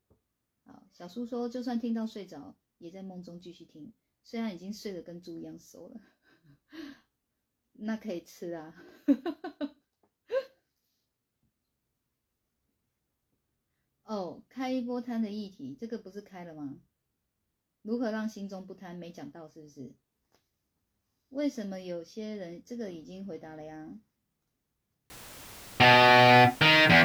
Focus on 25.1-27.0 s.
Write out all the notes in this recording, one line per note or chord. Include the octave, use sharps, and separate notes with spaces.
B2
D#3
E2